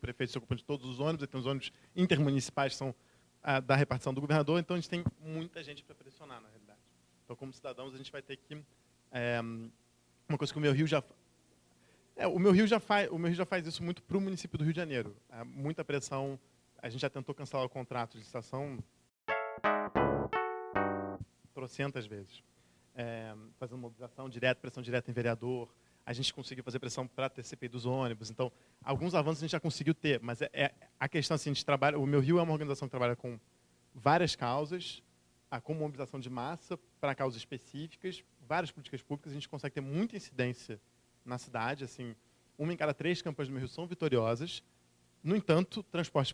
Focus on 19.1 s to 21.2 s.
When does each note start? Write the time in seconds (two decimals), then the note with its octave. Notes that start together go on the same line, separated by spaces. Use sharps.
19.28 A4 C#5 E5 F5
19.64 G#3 D#4 D5 E5 F#5
19.96 C#2 A2 D3 B4
20.33 F#4 A4
20.75 G2 D#4 F#4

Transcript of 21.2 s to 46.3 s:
trocentas vezes, é, fazendo mobilização direta, pressão direta em vereador. A gente conseguiu fazer pressão para ter CPI dos ônibus. Então, alguns avanços a gente já conseguiu ter, mas é, é a questão assim, a gente trabalha. O meu Rio é uma organização que trabalha com várias causas, a, com mobilização de massa para causas específicas, várias políticas públicas, a gente consegue ter muita incidência na cidade. Assim, uma em cada três campanhas do meu Rio são vitoriosas. No entanto, transporte